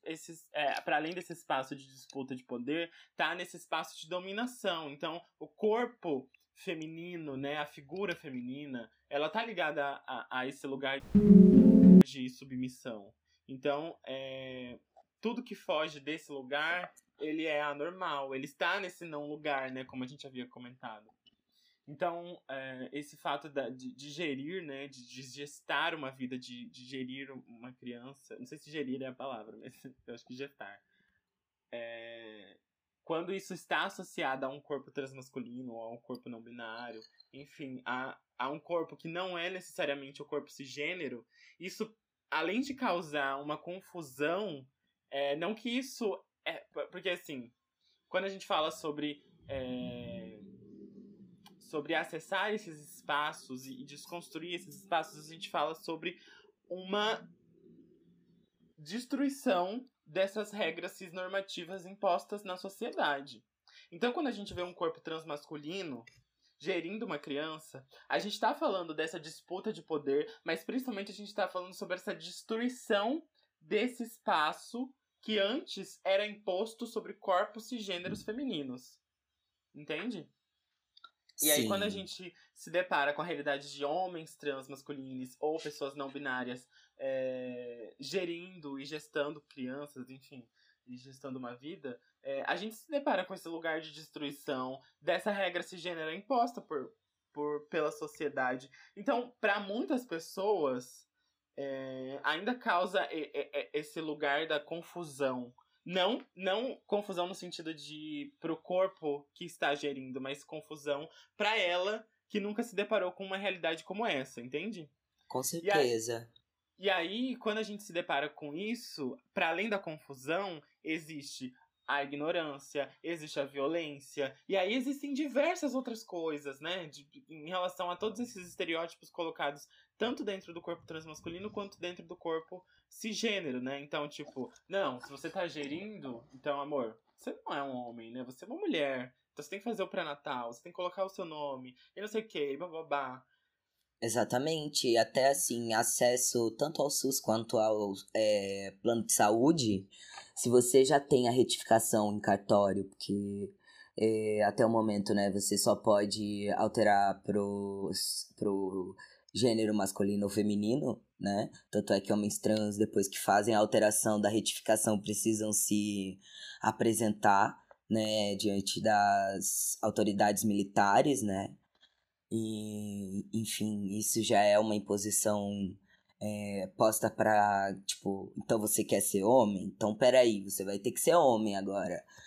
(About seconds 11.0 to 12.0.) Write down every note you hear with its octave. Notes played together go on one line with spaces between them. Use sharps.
G#3
F#3
C4
A3
F#3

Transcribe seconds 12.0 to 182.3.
de submissão. Então, é, tudo que foge desse lugar, ele é anormal. Ele está nesse não lugar, né, como a gente havia comentado. Então, é, esse fato de, gerir, né, de, gestar uma vida, de, de gerir uma criança, não sei se gerir é a palavra, mas eu acho que gestar. É, quando isso está associado a um corpo transmasculino ou a um corpo não binário, enfim, a, a um corpo que não é necessariamente o corpo cisgênero, isso, além de causar uma confusão, é, não que isso. É, porque assim, quando a gente fala sobre. É, sobre acessar esses espaços e desconstruir esses espaços, a gente fala sobre uma destruição dessas regras cisnormativas impostas na sociedade. Então, quando a gente vê um corpo transmasculino gerindo uma criança, a gente está falando dessa disputa de poder, mas principalmente a gente está falando sobre essa destruição desse espaço que antes era imposto sobre corpos e gêneros femininos. Entende? E aí, Sim. quando a gente se depara com a realidade de homens trans masculinos ou pessoas não binárias é, gerindo e gestando crianças, enfim, e gestando uma vida, é, a gente se depara com esse lugar de destruição dessa regra cisgênera imposta por, por, pela sociedade. Então, para muitas pessoas, é, ainda causa esse lugar da confusão Não, não confusão no sentido de pro corpo que está gerindo, mas confusão para ela que nunca se deparou com uma realidade como essa, entende? Com certeza. E aí, e aí quando a gente se depara com isso, para além da confusão, existe a ignorância, existe a violência, e aí existem diversas outras coisas, né, de, em relação a todos esses estereótipos colocados tanto dentro do corpo transmasculino quanto dentro do corpo cisgênero, né? Então, tipo, não, se você tá gerindo, então, amor, você não é um homem, né? Você é uma mulher. Então você tem que fazer o pré-natal, você tem que colocar o seu nome, e não sei o que, bababá. Exatamente, até assim, acesso tanto ao SUS quanto ao é, plano de saúde, se você já tem a retificação em cartório, porque é, até o momento, né, você só pode alterar pro, pro gênero masculino ou feminino, né? Tanto é que homens trans, depois que fazem a alteração da retificação, precisam se apresentar, né, diante das autoridades militares, né? E, enfim, isso já é uma imposição é, posta pra, tipo, então você quer ser homem? Então peraí, você vai ter que ser homem agora.